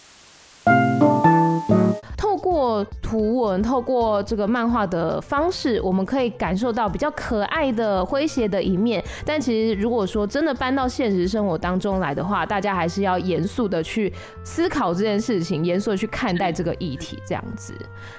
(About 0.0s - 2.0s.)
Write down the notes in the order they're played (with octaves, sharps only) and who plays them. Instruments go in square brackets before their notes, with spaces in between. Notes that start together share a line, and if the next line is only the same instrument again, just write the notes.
[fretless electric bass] A2 C3 [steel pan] F5
[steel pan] D4
[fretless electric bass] E3 [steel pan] A5
[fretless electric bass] A2 F#3 [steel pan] G#4 D#5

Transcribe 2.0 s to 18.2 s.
透过图文、透过这个漫画的方式，我们可以感受。到比较可爱的诙谐的一面，但其实如果说真的搬到现实生活当中来的话，大家还是要严肃的去思考这件事情，严肃的去看待这个议题，这样子。